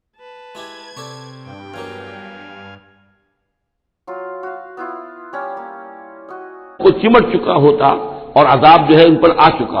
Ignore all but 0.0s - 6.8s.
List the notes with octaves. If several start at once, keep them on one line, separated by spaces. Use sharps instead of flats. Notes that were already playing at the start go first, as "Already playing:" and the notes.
B4 A5
G#3 E4 G4 G#6
C3 A4 D5 C#6
G2 G5
E2 F#3 A#3 F5 G#5
F#3 F4
F#4 F5
B3 E4 F4
G3 C#4 D5
A#3
F#4 D#5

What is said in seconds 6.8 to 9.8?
کو چمٹ چکا ہوتا اور عذاب جو ہے ان پر آ چکا